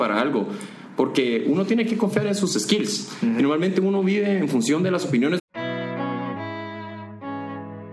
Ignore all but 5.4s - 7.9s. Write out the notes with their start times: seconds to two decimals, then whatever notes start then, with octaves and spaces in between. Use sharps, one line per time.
5.54 B2 F#3 E4
5.96 C#4
6.38 G#2 G#3 E4
7.22 G#2 E3 G#3 C#4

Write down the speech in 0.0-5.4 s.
para algo. Porque uno tiene que confiar en sus skills. Y normalmente uno vive en función de las opiniones